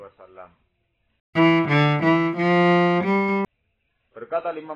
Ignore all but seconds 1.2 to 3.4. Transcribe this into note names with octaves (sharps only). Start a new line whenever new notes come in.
E3
D3
E3
F3
G3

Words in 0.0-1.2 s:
wasallam.